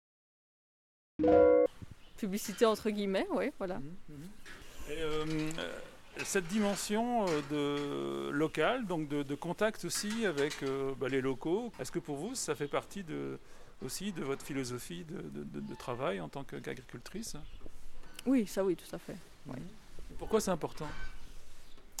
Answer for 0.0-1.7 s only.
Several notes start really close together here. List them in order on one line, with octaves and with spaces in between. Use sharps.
D#4 B4 F5 C#5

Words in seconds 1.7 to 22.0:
publicité entre guillemets, oui, voilà. Et, euh, euh, cette dimension de local, donc de, de contact aussi avec euh, bah, les locaux, est-ce que pour vous ça fait partie de, aussi de votre philosophie de, de- de- de travail en tant qu'agricultrice Oui, ça oui, tout à fait. Pourquoi c'est important